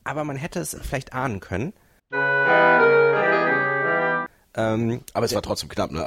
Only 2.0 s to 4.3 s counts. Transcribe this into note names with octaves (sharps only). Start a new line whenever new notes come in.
C#3 B4
E3 G3 B3 D#4
C#3 A#4
E3 G3 B3 D#4 G#4
G4
G#4
C#3 G4
E3 G3 B3 D#4
G4